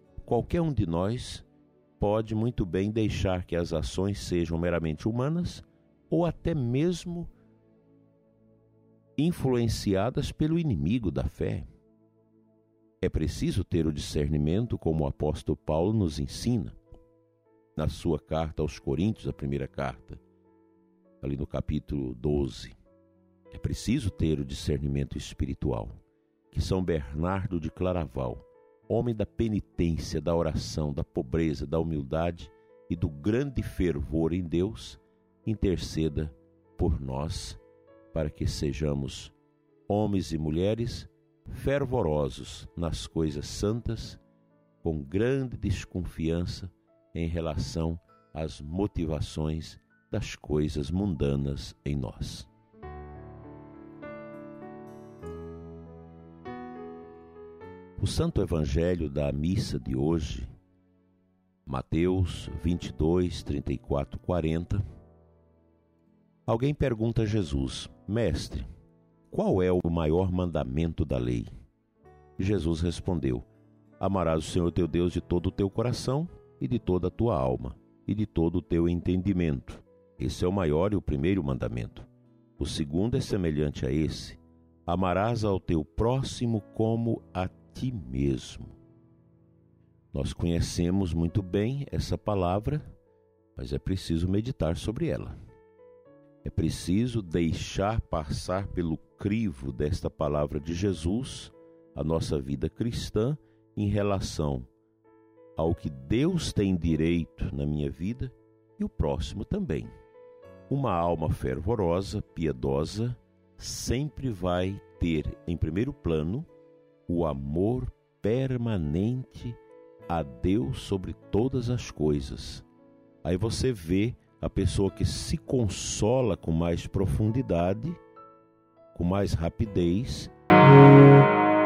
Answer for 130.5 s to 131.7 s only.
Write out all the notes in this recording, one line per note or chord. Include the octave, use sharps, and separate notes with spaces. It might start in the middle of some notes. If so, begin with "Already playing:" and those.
Already playing: G#2 D#3 F#3
C#3